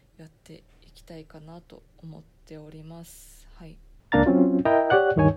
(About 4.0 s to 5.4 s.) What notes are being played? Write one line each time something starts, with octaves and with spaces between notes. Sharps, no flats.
C#2 A#3 D4 F5 A#5 A6
F#3 C4 C#4 F4
E4 A#4 D#5 E5 G5 A#5
G4 C#5 D5 F#5 F#6
D2 G2 D#3 D#4 C#5 G#5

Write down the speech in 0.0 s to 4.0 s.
やっていきたいかなと思っております。はい